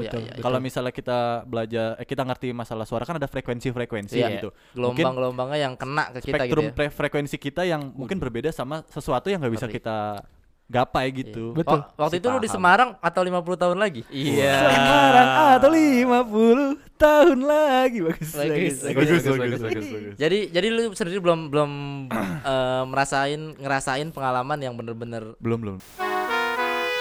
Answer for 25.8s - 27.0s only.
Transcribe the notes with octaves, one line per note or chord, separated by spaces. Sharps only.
G#3 D#4 F#4
B3 F4 A#4
B3 F4 G#4 B4